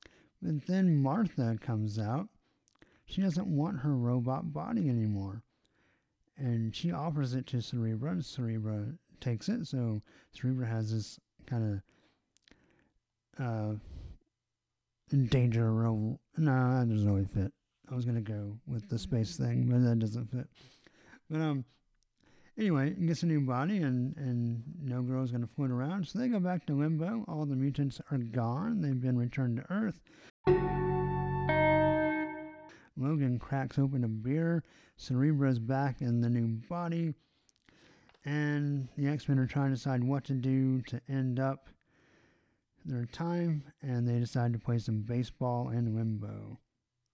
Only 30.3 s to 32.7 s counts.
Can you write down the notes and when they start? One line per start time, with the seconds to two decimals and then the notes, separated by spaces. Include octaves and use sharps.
30.47 F#1 D3 F#4 A5
31.49 D#4